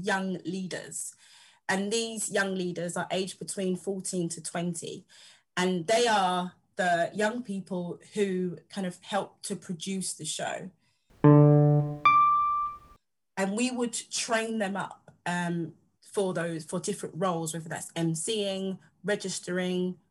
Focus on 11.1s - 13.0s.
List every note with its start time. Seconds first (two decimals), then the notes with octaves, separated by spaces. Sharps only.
11.24 D3
12.05 D6